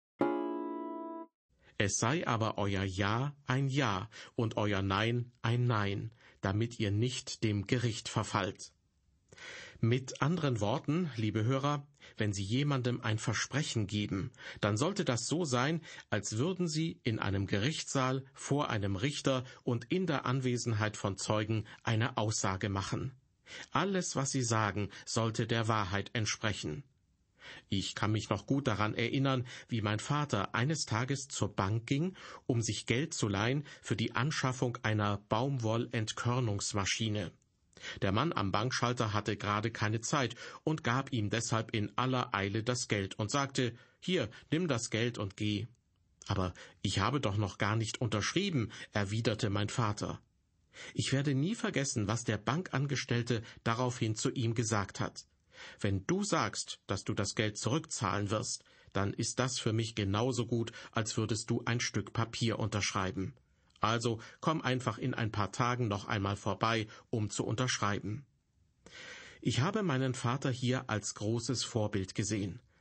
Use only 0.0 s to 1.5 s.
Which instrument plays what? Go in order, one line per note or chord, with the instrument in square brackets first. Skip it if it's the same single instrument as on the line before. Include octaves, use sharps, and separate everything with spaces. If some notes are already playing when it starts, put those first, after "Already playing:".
[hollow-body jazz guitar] A#3 D4 E4 F4 G#4 C#5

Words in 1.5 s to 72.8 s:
Es sei aber euer Ja ein Ja und euer Nein ein Nein, damit ihr nicht dem Gericht verfallt. Mit anderen Worten, liebe Hörer, wenn Sie jemandem ein Versprechen geben, dann sollte das so sein, als würden Sie in einem Gerichtssaal vor einem Richter und in der Anwesenheit von Zeugen eine Aussage machen. Alles, was Sie sagen, sollte der Wahrheit entsprechen. Ich kann mich noch gut daran erinnern, wie mein Vater eines Tages zur Bank ging, um sich Geld zu leihen für die Anschaffung einer Baumwollentkörnungsmaschine. Der Mann am Bankschalter hatte gerade keine Zeit und gab ihm deshalb in aller Eile das Geld und sagte Hier, nimm das Geld und geh. Aber ich habe doch noch gar nicht unterschrieben, erwiderte mein Vater. Ich werde nie vergessen, was der Bankangestellte daraufhin zu ihm gesagt hat. Wenn du sagst, dass du das Geld zurückzahlen wirst, dann ist das für mich genauso gut, als würdest du ein Stück Papier unterschreiben. Also komm einfach in ein paar Tagen noch einmal vorbei, um zu unterschreiben. Ich habe meinen Vater hier als großes Vorbild gesehen.